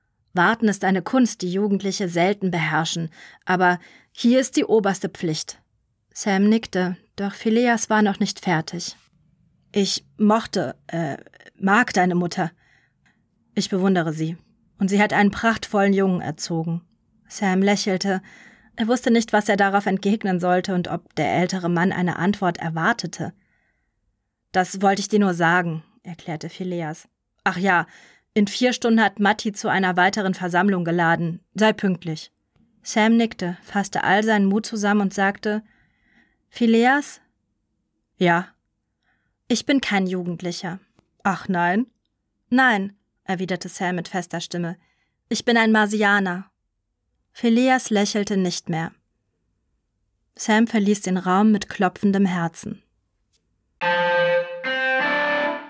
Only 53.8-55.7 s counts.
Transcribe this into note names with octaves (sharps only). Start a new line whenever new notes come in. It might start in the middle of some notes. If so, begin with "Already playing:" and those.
C5 A5
C4
D4 E4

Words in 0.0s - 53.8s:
Warten ist eine Kunst, die Jugendliche selten beherrschen, aber hier ist die oberste Pflicht. Sam nickte, doch Phileas war noch nicht fertig. Ich mochte, äh, mag deine Mutter. Ich bewundere sie. Und sie hat einen prachtvollen Jungen erzogen. Sam lächelte, er wusste nicht, was er darauf entgegnen sollte und ob der ältere Mann eine Antwort erwartete. Das wollte ich dir nur sagen, erklärte Phileas. Ach ja, in vier Stunden hat Matti zu einer weiteren Versammlung geladen. Sei pünktlich. Sam nickte, fasste all seinen Mut zusammen und sagte Phileas? Ja. Ich bin kein Jugendlicher. Ach nein? Nein, erwiderte Sam mit fester Stimme. Ich bin ein Marsianer Phileas lächelte nicht mehr. Sam verließ den Raum mit klopfendem Herzen.